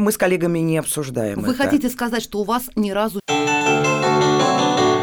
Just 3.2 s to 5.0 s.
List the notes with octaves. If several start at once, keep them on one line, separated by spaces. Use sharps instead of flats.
D3 E5 G5
F#5 A5
A5
D2 E5 G5
C5 E5
D2 F#4 A4
D4 F#4
F#3 C4 E4
B3 D4
A2 D4 F#4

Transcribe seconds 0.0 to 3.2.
мы с коллегами не обсуждаем Вы это. хотите сказать, что у вас ни разу